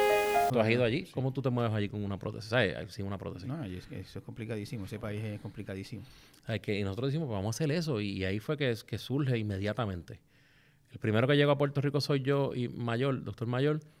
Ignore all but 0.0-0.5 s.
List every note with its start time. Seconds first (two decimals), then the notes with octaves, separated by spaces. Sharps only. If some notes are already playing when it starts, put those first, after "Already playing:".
Already playing: G#4 C5
0.10 D#5
0.34 F5